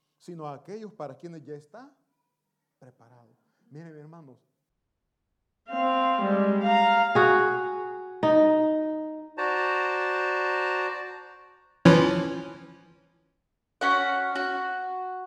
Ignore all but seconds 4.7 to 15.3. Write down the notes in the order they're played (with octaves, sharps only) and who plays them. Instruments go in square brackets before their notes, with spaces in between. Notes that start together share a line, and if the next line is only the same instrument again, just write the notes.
[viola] C4 F5
G3 G#3
F5 A#5
[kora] F#4 G#4
D#4
[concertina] F#4 C5 D5 A5 A#5
[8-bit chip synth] E3 F3 C#4
[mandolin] C#4 F#4 F#5
F#4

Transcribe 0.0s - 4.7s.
sino a aquellos para quienes ya está preparado. Miren, hermanos,